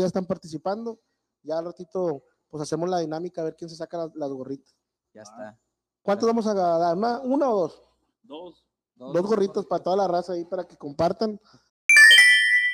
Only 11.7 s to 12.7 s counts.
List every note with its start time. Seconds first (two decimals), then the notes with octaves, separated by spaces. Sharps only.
11.89 D7
11.96 A6
12.04 A#6
12.11 G7
12.18 B6